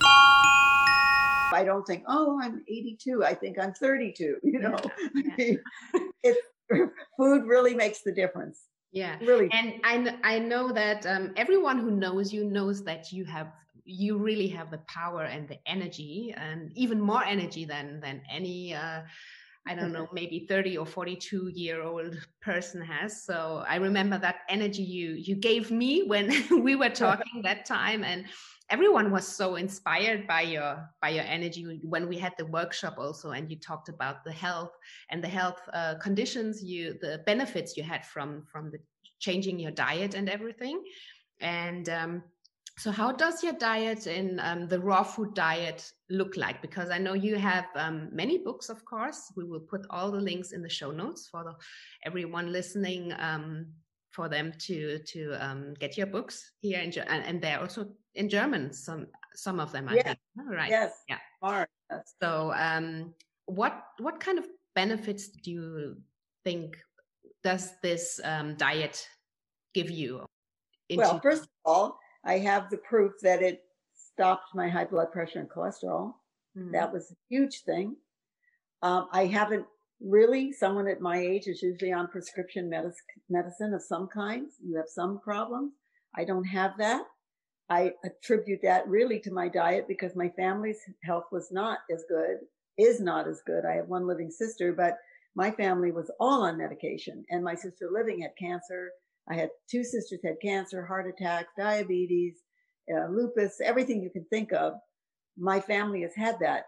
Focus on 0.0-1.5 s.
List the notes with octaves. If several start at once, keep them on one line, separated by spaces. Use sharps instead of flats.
G#5 C#6 F6 F7
D#7
A#6